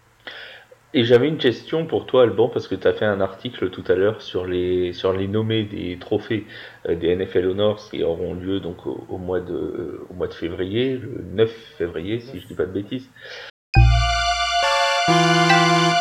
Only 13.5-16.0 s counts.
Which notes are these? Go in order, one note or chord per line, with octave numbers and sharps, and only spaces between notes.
A#1 F5 G5 D6 F#6 D#7
C#5 A5
E3 F4 C6
G5 B6 E7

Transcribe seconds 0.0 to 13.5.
Et j'avais une question pour toi, Alban, parce que tu as fait un article tout à l'heure sur les, sur les nommés des trophées euh, des NFL Honors qui auront lieu donc au, mois, de, euh, au mois de février, le 9 février, si je dis pas de bêtises.